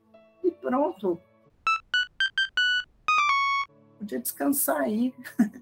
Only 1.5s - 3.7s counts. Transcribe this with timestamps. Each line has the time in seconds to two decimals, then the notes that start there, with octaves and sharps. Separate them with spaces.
1.67 E6
1.94 F#6
2.20 G6
2.38 G6
2.57 F#6
3.08 D#6
3.18 D6
3.29 C#6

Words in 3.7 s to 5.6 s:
podia descansar aí.